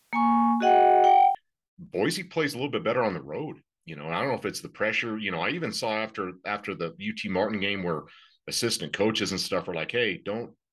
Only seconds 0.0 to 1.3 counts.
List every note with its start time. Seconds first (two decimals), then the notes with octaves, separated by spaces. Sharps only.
0.13 A#3 G#5 C#6
0.60 F#4 G#4 D#5 F#5 G5
1.04 F#5 G5